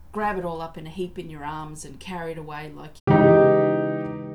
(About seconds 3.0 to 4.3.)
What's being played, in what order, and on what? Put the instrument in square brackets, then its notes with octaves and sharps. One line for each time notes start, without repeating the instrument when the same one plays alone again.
[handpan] C#3 E3 G#3 [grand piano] D#4 G4